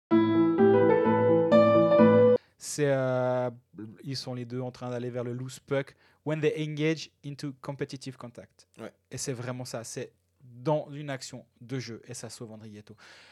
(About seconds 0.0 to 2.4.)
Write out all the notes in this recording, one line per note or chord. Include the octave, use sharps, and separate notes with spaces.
A2 E4
E3
A2 G4
B4
E3
A4
A2 B4
E3
A2 D5
E3
D5
A2 B4